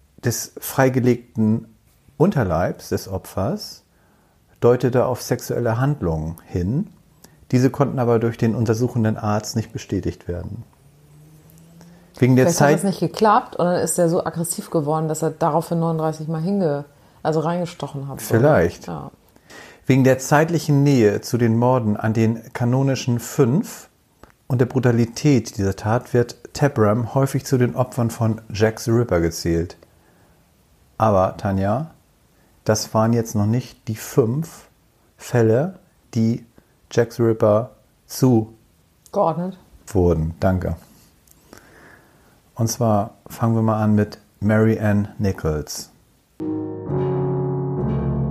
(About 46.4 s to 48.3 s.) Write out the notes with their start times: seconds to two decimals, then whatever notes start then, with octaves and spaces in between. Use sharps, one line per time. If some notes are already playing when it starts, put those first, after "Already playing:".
Already playing: G#2 D#3 F#3
46.86 F2 C#3 F#3
47.77 C#2 C3 F3 A3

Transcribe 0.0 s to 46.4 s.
des freigelegten Unterleibs des Opfers deutete auf sexuelle Handlungen hin. Diese konnten aber durch den untersuchenden Arzt nicht bestätigt werden. Wegen der Vielleicht hat Zeit. das nicht geklappt und dann ist er so aggressiv geworden, dass er daraufhin 39 Mal hinge, also reingestochen hat. Vielleicht. Ja. Wegen der zeitlichen Nähe zu den Morden an den kanonischen fünf und der Brutalität dieser Tat wird Tabram häufig zu den Opfern von Jack the Ripper gezählt. Aber, Tanja, das waren jetzt noch nicht die fünf Fälle, die Jack the Ripper zu Geordnet. wurden. Danke. Und zwar fangen wir mal an mit Mary Ann Nichols.